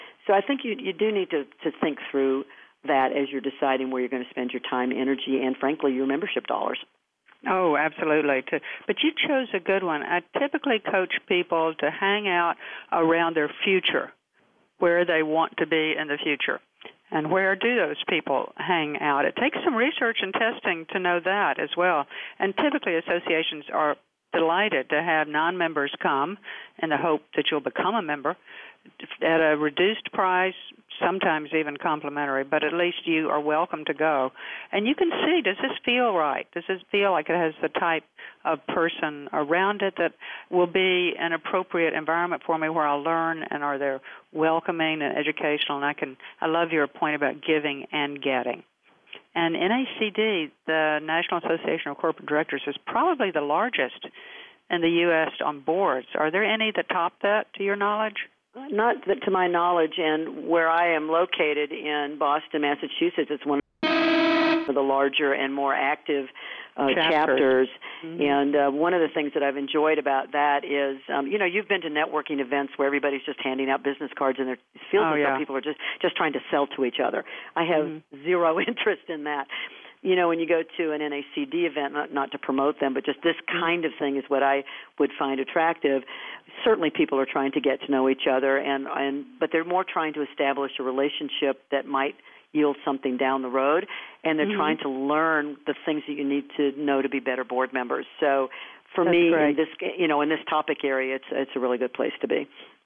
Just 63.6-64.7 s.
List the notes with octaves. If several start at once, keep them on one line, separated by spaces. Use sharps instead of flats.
D#4 E4